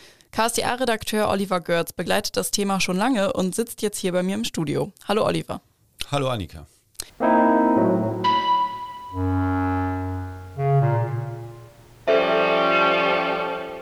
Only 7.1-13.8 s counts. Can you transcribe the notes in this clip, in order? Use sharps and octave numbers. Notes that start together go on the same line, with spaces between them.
A#3 C4 D#4 E4
A2 F#3
B5
F#2
C#3
A#2
F3 G3 C#4 A4 C5 E5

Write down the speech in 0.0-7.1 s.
KSDA-Redakteur Oliver Görz begleitet das Thema schon lange und sitzt jetzt hier bei mir im Studio. Hallo Oliver. Hallo Annika.